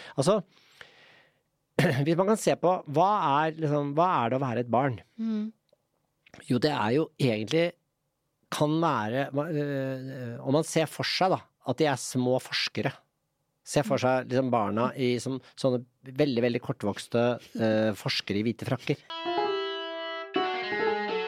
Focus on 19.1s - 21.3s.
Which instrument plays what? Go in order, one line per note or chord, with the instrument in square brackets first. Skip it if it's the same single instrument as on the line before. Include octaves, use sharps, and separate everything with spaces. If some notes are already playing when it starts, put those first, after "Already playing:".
Already playing: [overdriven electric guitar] E4
[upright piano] F4
G#4
G4
[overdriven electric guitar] E4 [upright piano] F#4
[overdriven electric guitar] D4
A#3
G#3
[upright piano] G#4
A4
G#4
[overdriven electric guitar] F#3 [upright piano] A4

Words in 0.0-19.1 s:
Altså Hvis man kan se på hva er, liksom, hva er det å være et barn? Mm. Jo, det er jo egentlig kan være øh, Om man ser for seg da, at de er små forskere. Se for seg liksom barna i som, sånne veldig, veldig kortvokste uh, forskere i hvite frakker.